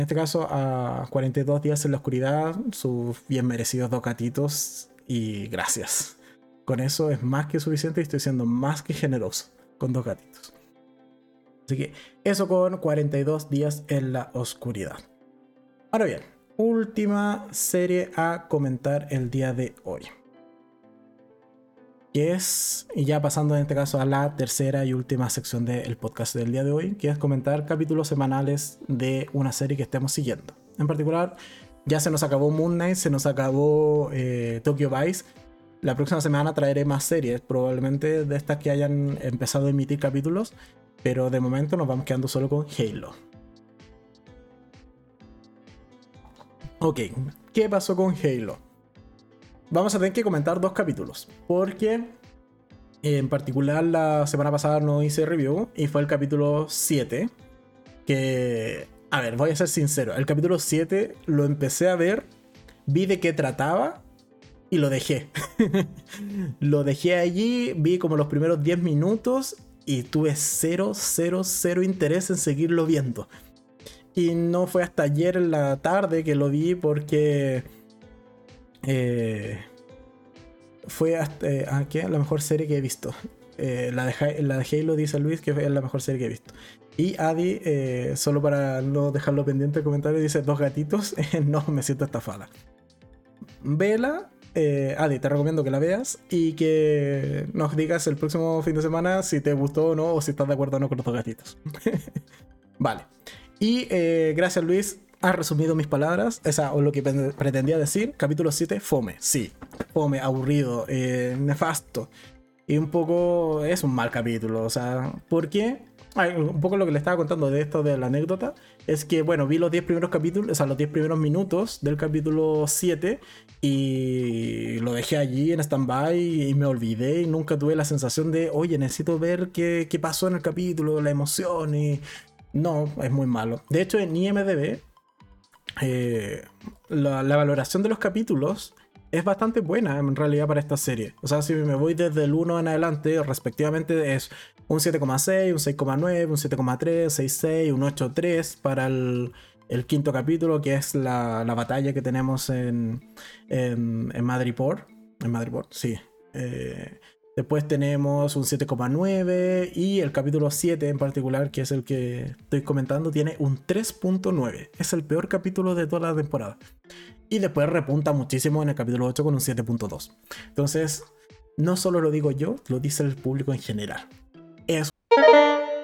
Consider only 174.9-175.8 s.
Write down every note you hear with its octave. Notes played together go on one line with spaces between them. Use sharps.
A#4
C#4
D#5
A#4
D4